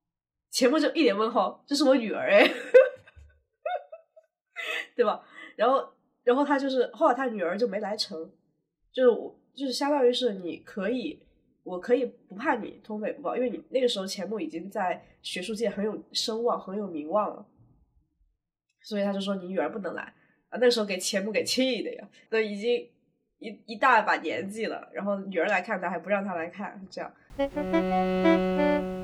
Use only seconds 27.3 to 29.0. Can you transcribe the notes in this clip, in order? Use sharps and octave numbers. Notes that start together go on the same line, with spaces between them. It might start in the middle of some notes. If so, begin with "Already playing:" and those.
C#4
F#3 D4
E4
F#4
E4
D4